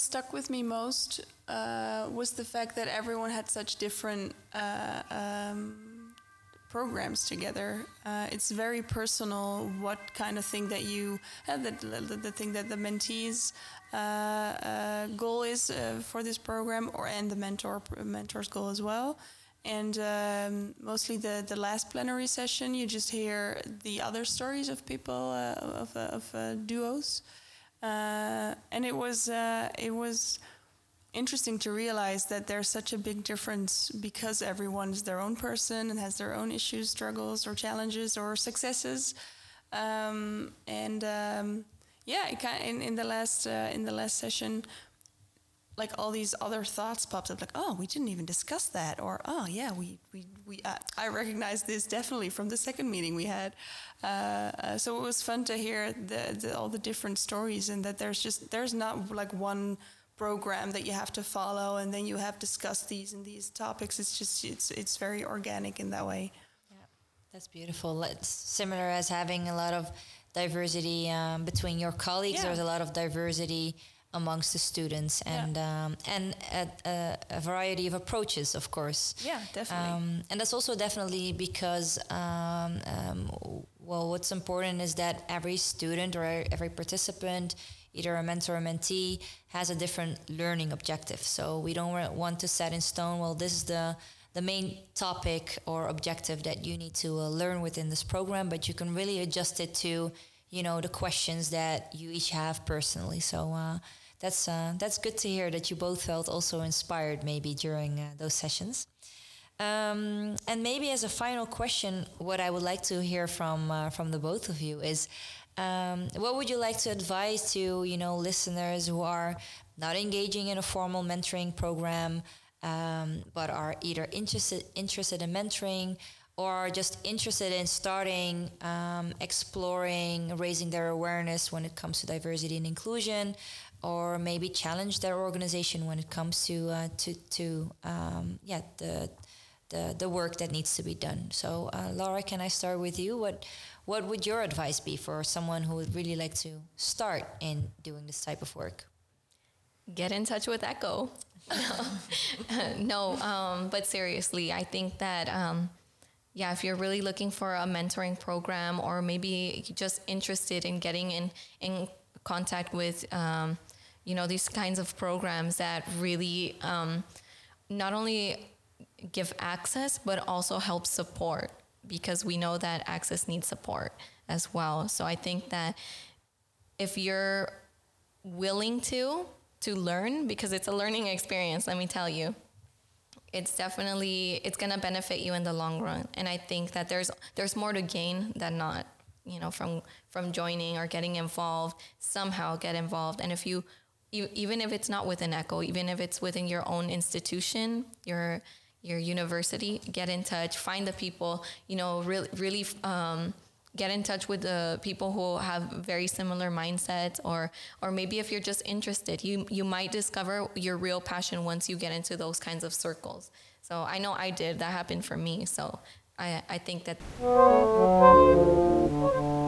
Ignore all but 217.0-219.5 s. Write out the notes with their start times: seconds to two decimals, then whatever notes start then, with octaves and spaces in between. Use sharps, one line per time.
217.18 B3
217.36 C5
217.46 A3 C#5
217.73 F#3
218.00 D2 C5
218.28 F3
218.55 D#2
218.83 D3
219.02 C#5
219.10 D3 C5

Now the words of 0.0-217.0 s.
stuck with me most uh, was the fact that everyone had such different uh, um, programs together. Uh, it's very personal what kind of thing that you have, uh, the, the, the thing that the mentees uh, uh, goal is uh, for this program, or and the mentor mentor's goal as well. And um, mostly the, the last plenary session, you just hear the other stories of people uh, of, of duos, and it was it was interesting to realize that there's such a big difference because everyone's their own person and has their own issues, struggles, or challenges or successes. Um, and um, yeah, kind of in, in the last uh, in the last session, like all these other thoughts popped up, like oh, we didn't even discuss that, or oh yeah, we we, we uh, I recognize this definitely from the second meeting we had. Uh, uh, so it was fun to hear the, the all the different stories and that there's just there's not like one program that you have to follow and then you have discussed these and these topics. It's just it's it's very organic in that way. Yeah that's beautiful. It's similar as having a lot of diversity um, between your colleagues. Yeah. there's a lot of diversity amongst the students and yeah. um, and a, a, a, variety of approaches of course. Yeah definitely. Um, and that's also definitely because um, um, well what's important is that every student or every participant either a mentor or mentee has a different learning objective. So we don't want to set in stone, well, this is the the main topic or objective that you need to uh, learn within this program, but you can really adjust it to, you know, the questions that you each have personally. So uh, that's uh, that's good to hear that you both felt also inspired maybe during uh, those sessions. Um, and maybe as a final question, what I would like to hear from uh, from the both of you is um, what would you like to advise to you know listeners who are not engaging in a formal mentoring program, um, but are either interested interested in mentoring or just interested in starting um, exploring, raising their awareness when it comes to diversity and inclusion, or maybe challenge their organization when it comes to uh, to to um, yeah the the the work that needs to be done. So, uh, Laura, can I start with you? What what would your advice be for someone who would really like to start in doing this type of work? Get in touch with Echo. no, um, but seriously, I think that. Um, yeah, if you're really looking for a mentoring program or maybe just interested in getting in in contact with um, you know these kinds of programs that really um, not only give access but also help support because we know that access needs support as well. So I think that if you're willing to to learn because it's a learning experience. Let me tell you, it's definitely it's gonna benefit you in the long run. And I think that there's there's more to gain than not. You know, from from joining or getting involved, somehow get involved. And if you even if it's not within Echo, even if it's within your own institution, your your university, get in touch, find the people. You know, really really. Um, get in touch with the people who have very similar mindsets or or maybe if you're just interested you you might discover your real passion once you get into those kinds of circles. So i know i did. That happened for me. So i i think that